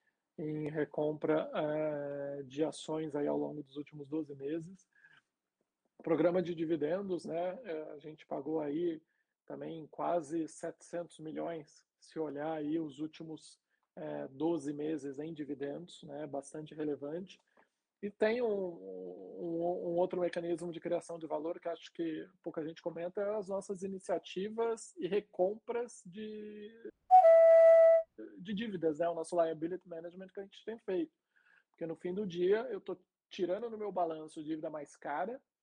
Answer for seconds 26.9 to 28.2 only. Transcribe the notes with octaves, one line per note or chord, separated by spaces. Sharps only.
F#5
E5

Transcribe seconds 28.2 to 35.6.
de dívidas, né? o nosso liability management que a gente tem feito. Porque no fim do dia eu estou tirando no meu balanço dívida mais cara,